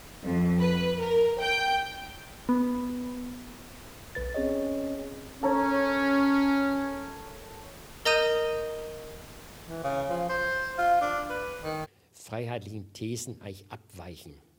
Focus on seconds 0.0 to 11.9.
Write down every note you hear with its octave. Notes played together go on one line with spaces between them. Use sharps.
F2
B4
A#4
G5
B3
B1 B4 A6
C4 C#4 G#4 C#5 D#5
C#4 A4 A#4 C#5
A#4 D#5 A#5 D#6 G6 D#7
E3
C#3
F3
C5
F4
D4
B4
D#3